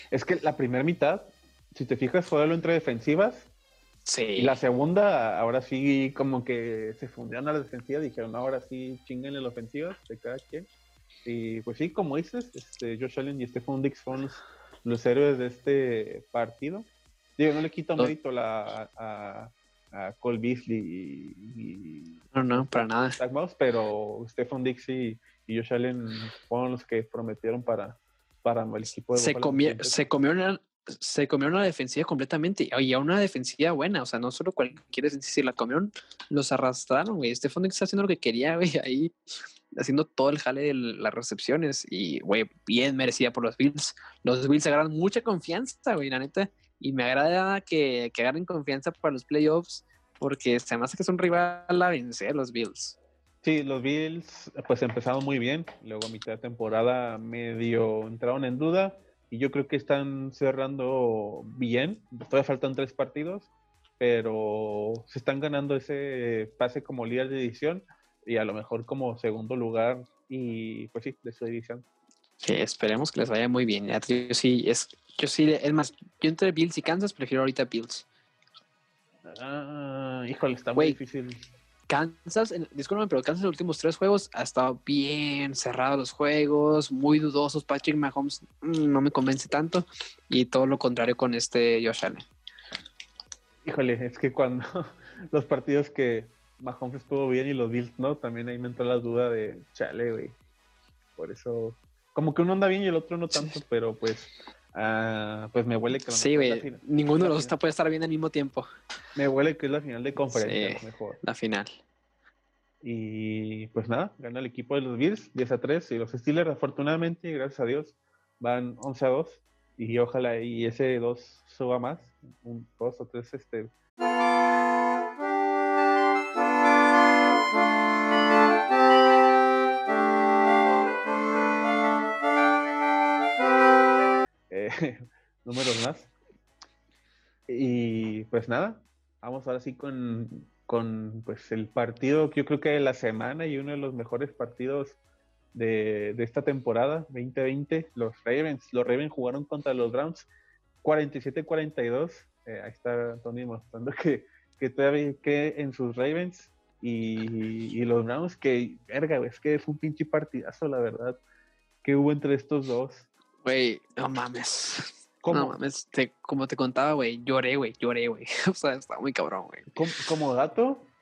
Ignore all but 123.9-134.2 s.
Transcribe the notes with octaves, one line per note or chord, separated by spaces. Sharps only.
B3 F4 A4 F6
D6
D4 G4
A5
C6
E6
B3 D4 F4 A4 E6
D6
C6
A3 D4 F4 A4
B5
A5
G5
C4 G4 A5
B5
G5
A5
G5
A3 D4 G4 E5
F5
C5
B4
A3 D4 A4 C5
B4
F5
E5
E5
D4 A4 F5
G5
D5
E5
G5
G5
F5
C4 G4 B4
B4
B4
D5